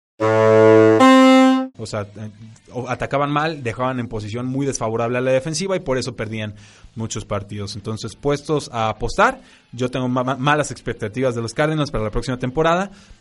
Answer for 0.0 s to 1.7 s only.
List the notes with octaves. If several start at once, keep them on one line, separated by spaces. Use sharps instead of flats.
A2
C4